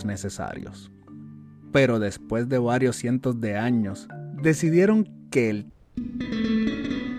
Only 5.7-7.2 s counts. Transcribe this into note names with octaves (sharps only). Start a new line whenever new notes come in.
B3
B3
A3
A3
C#4
C#4
B3